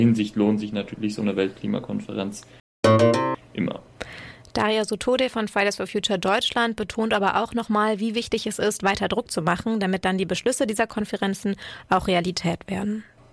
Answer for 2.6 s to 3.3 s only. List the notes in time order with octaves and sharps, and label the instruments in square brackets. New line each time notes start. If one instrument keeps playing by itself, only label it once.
[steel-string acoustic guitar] A2
A#2
C3